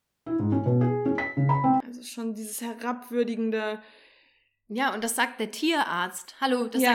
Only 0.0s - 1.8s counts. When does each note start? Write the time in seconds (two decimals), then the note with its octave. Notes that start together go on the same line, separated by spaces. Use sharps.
0.26 E4
0.39 G#2
0.52 C#4
0.66 B2
0.81 G#4
1.06 C#4
1.18 B6
1.37 C#3
1.49 B5
1.64 C4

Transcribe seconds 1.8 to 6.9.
Also schon dieses herabwürdigende, Ja, und das sagt der Tierarzt. Hallo, das Ja.